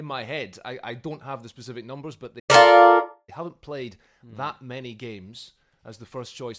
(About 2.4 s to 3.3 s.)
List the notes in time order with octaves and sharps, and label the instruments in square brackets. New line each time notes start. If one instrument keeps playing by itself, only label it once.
[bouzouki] F4 A4 A#4 D5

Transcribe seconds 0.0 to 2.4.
my head, I, I don't have the specific numbers, but they